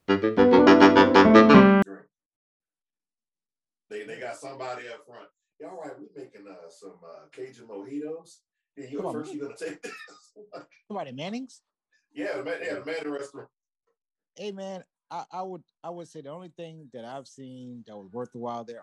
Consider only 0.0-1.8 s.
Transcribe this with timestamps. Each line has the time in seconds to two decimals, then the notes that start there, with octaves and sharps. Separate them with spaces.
0.09 G2
0.23 A2
0.37 G2 B3
0.52 F#2
0.58 D4
0.66 G2 E4
0.81 G2
0.96 G2 C4
1.15 G2
1.25 A3
1.34 A2
1.49 D3
1.54 C3 G3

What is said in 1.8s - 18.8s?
drink. They they got somebody up front. Yeah, all right, we're making uh, some uh, Cajun mojitos. Yeah, you first. You're gonna take this. Somebody Manning's. yeah, the man, yeah, the man in the restaurant. Hey man, I, I would I would say the only thing that I've seen that was worth the while there